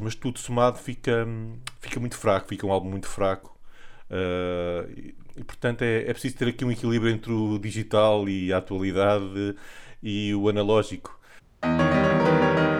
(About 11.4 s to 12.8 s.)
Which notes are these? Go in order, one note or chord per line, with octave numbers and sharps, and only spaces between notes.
E2 D#5
D#3 C#5
G3 D#5
C#5
E2
A#4
D#3 B4
G3 C#5
D#3 D#5